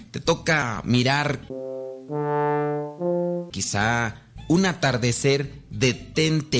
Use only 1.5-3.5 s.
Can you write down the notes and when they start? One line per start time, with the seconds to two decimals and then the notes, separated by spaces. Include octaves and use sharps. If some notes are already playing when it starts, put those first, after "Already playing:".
Already playing: C3
2.10 D3
2.99 F3